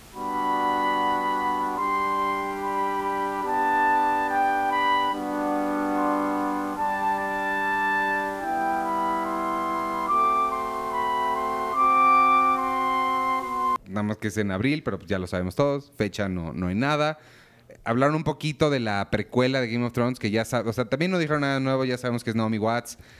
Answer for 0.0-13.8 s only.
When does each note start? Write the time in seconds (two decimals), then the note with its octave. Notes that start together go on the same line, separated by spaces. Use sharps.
0.12 G3 B3 D4 F#4 B5
1.78 G3 D4 G4 C6
2.61 B5
3.03 B5
3.44 B3 D4 G4 A5
4.27 G5
4.69 B5
5.10 G3 B3 D4 F#4
5.94 C6
6.35 C6
6.77 G3 D4 G4 A5
7.18 A5
8.42 G3 B3 E4 G5
8.84 B5
9.25 C6
10.08 A3 C4 F#4 D6
10.50 C6
10.91 B5
11.33 C6
11.74 C4 F#4 D6
12.57 C6
13.40 B3 F#4 C6